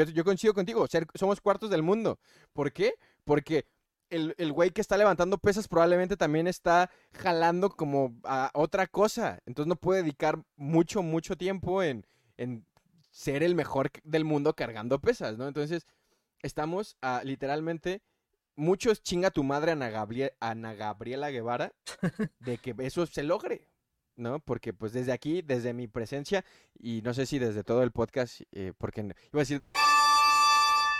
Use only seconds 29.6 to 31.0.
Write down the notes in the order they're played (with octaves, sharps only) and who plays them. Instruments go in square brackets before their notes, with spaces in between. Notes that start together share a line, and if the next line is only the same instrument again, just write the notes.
[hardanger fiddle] A5 D6